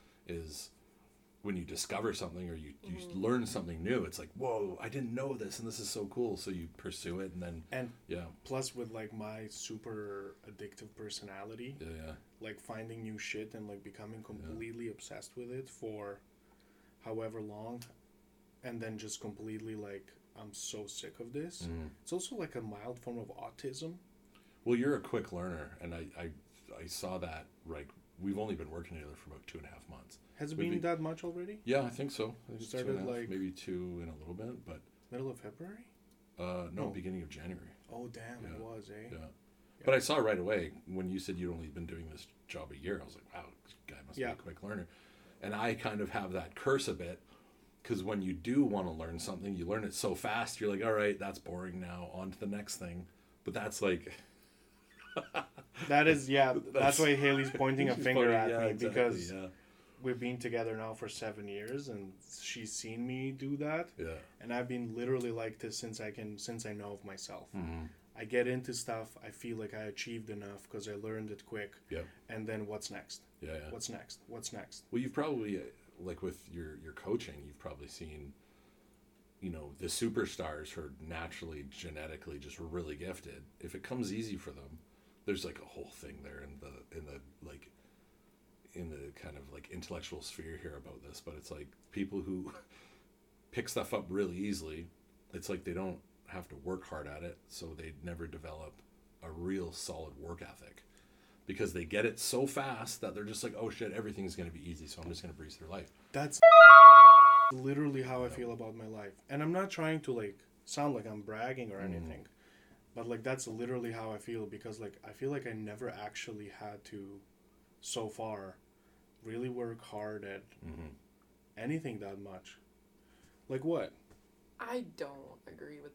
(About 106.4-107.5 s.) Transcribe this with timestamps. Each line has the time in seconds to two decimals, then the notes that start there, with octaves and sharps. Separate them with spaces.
106.42 E5
106.51 D#6
106.60 F6
106.69 C#6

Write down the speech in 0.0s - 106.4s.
Is when you discover something or you, you mm-hmm. learn something new, it's like whoa, I didn't know this and this is so cool. So you pursue it and then and yeah, plus with like my super addictive personality, yeah, yeah, like finding new shit and like becoming completely obsessed with it for however long and then just completely like I'm so sick of this. Mhm. It's also like a mild form of autism. Well, you're a quick learner, and I, I, I saw that. Like we've only been working together for about two and a half months. Has it Would been be- that much already? Yeah, I think so. I think it's two and a Started, half, like- maybe two in a little bit, but Middle of February? uh, no, Oh. beginning of January. Oh damn, it Yeah. was, eh? Yeah. But I saw right away when you said you'd only been doing this job a year. I was like, wow, this guy must Yeah. be a quick learner. And I kind of have that curse a bit because when you do want to learn something, you learn it so fast. You're like, all right, that's boring now. On to the next thing. But that's like, That is, yeah. That's, why Haley's pointing a finger pointing- at yeah, me exactly, because yeah, we've been together now for seven years, and she's seen me do that, yeah. and I've been literally like this since I can, since I know of myself. hmm I get into stuff, I feel like I achieved enough because I learned it quick, yeah and then what's next? Yeah, yeah. What's next? What's next? Well, you've probably uh, like with your your coaching, you've probably seen, you know, the superstars who are naturally genetically just really gifted. If it comes easy for them, there's like a whole thing there in the in the like in the kind of like intellectual sphere here about this, but it's like people who pick stuff up really easily. It's like they don't have to work hard at it, so they never develop a real solid work ethic because they get it so fast that they're just like, oh shit, everything's gonna be easy, so I'm just gonna breeze through life. That's